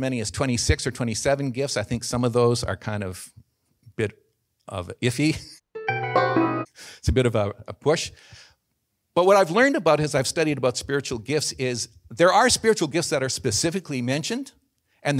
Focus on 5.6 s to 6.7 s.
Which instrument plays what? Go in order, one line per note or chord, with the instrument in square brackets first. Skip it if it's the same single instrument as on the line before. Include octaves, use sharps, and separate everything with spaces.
[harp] A4
[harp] B2 [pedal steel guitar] G5
[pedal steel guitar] B4 F#5
[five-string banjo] F#4 G4 [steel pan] C5
[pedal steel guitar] C#4 D#4 [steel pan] E4